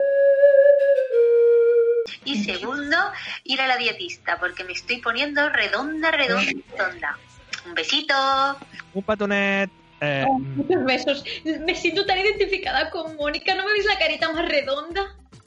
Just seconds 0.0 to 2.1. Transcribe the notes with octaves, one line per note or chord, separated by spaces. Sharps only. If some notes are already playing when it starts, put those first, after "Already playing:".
Already playing: C#5
C#5
C5
A#4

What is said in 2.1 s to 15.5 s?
y segundo, ir a la dietista, porque me estoy poniendo redonda, redonda, redonda. Un besito. un petonet eh, Oh, muchos besos. Me siento tan identificada con Mónica. ¿No me veis la carita más redonda?